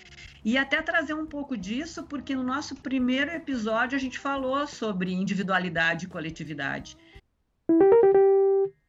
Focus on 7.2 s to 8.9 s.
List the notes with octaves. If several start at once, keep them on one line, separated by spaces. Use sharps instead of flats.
E4
G4
A#4
G4
G4